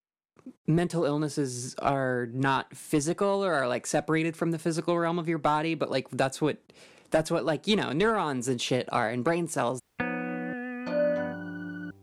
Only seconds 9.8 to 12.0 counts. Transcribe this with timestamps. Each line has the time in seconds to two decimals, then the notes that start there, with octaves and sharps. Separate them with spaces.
10.00 F3 B3 D#4 C#5
10.86 F3 D4 D#4 F4 D5 F#6
11.16 G2 F#5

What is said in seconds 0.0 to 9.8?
mental illnesses are not physical or are like separated from the physical realm of your body, but like that's what that's what like you know neurons and shit are and brain cells.